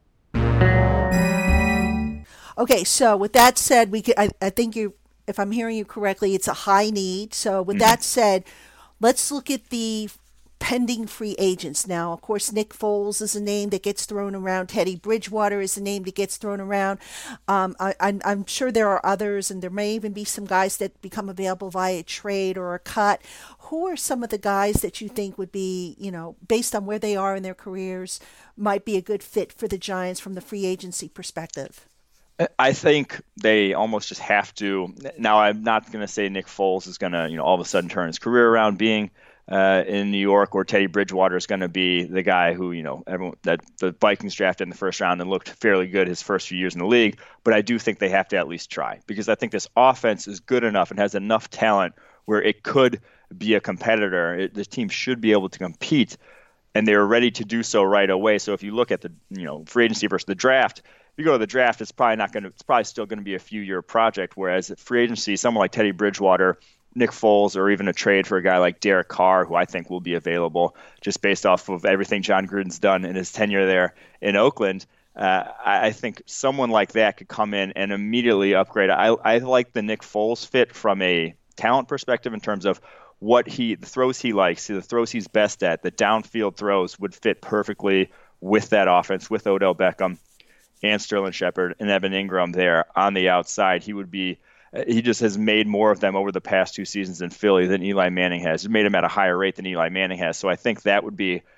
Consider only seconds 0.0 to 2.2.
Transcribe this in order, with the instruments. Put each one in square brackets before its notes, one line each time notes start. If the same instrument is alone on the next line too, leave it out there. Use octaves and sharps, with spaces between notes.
[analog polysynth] C#2 A#2 [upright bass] E4
[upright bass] D3 [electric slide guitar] F#3
[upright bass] F3 G#3 [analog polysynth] G3 B6 D#7
[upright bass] D2